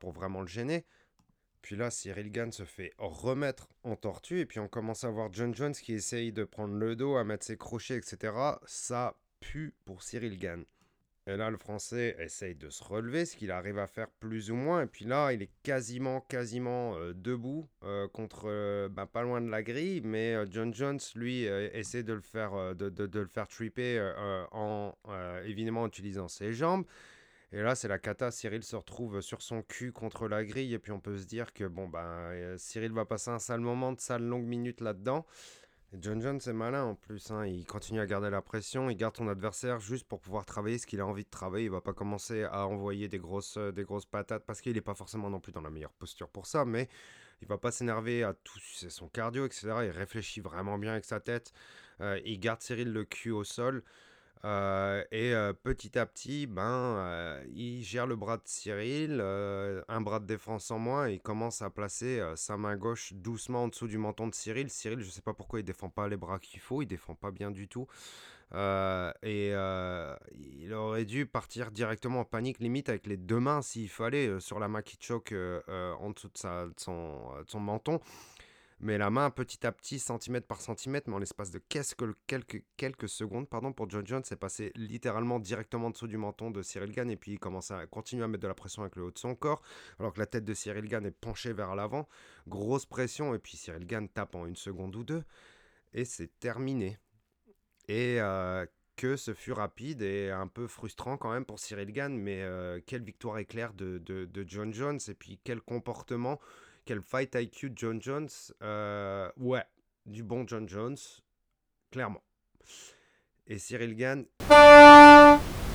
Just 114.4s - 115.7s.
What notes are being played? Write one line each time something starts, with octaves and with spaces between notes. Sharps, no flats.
D4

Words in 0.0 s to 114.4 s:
pour vraiment le gêner. Puis là, Cyril Gann se fait remettre en tortue, et puis on commence à voir John Jones qui essaye de prendre le dos, à mettre ses crochets, etc. Ça pue pour Cyril Gann. Et là, le Français essaye de se relever, ce qu'il arrive à faire plus ou moins. Et puis là, il est quasiment, quasiment euh, debout euh, contre, euh, bah, pas loin de la grille. Mais John Jones, lui, essaie de le faire, de, le faire tripper en, évidemment, utilisant ses jambes. Et là, c'est la cata. Cyril se retrouve sur son cul contre la grille. Et puis, on peut se dire que, bon, ben, Cyril va passer un sale moment, de sale longue minute là-dedans. John Jones c'est malin en plus, hein. il continue à garder la pression, il garde son adversaire juste pour pouvoir travailler ce qu'il a envie de travailler. Il va pas commencer à envoyer des grosses, euh, des grosses patates parce qu'il n'est pas forcément non plus dans la meilleure posture pour ça, mais il va pas s'énerver à tout son cardio, etc. Il réfléchit vraiment bien avec sa tête, euh, il garde Cyril le cul au sol. Euh, et euh, petit à petit, ben, euh, il gère le bras de Cyril, un bras de défense en moins, et il commence à placer sa main gauche doucement en dessous du menton de Cyril. Cyril, je sais pas pourquoi il défend pas les bras qu'il faut, il défend pas bien du tout. et il aurait dû partir directement en panique, limite avec les deux mains s'il fallait, sur la main qui choque en dessous de son menton mais la main petit à petit, centimètre par centimètre, mais en l'espace de quelques, quelques, secondes, pardon, pour John Jones, c'est passé littéralement directement en dessous du menton de Cyril Gann, et puis il commence à continuer à mettre de la pression avec le haut de son corps, alors que la tête de Cyril Gann est penchée vers l'avant. Grosse pression, et puis Cyril Gann tape en une seconde ou deux, et c'est terminé. Et euh, que ce fut rapide et un peu frustrant quand même pour Cyril Gann, mais euh, quelle victoire éclair de, de, de John Jones, et puis quel comportement quel fight IQ John Jones euh, Ouais, du bon John Jones, clairement. Et Cyril Gann,